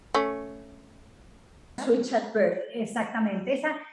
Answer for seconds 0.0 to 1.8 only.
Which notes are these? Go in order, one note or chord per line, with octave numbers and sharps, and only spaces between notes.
A3 C#4